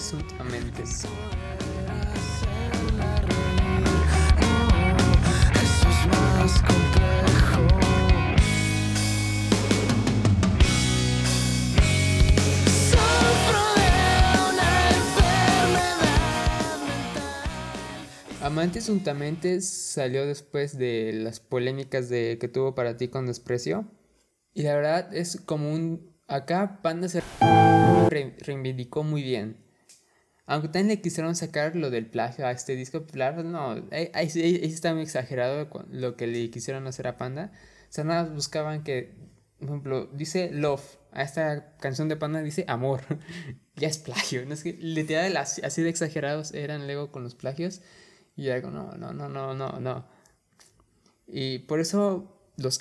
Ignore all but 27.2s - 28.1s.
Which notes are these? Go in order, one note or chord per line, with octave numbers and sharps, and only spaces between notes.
A2 E3 G5
A2 F3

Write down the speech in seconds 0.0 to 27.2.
sunt Amentes. Amantes Untamente salió después de las polémicas de que tuvo para ti con desprecio. Y la verdad es como un Acá Panda se